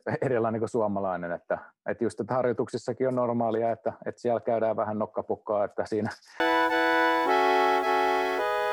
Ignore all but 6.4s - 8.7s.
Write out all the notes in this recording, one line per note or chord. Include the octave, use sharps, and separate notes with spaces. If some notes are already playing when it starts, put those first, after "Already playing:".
Already playing: E4 B4 F#5 A5
E4 B4 F#5 A5
C#4 F#4 A4 E5 G#5
C#4 F#4 A4 E5 G#5
G#4 B4 D#5